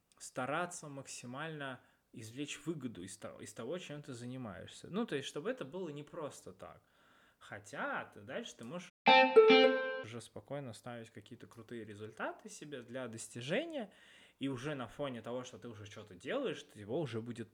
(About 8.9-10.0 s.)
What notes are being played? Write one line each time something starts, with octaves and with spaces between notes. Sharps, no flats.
C4 A5
A4
C4
C5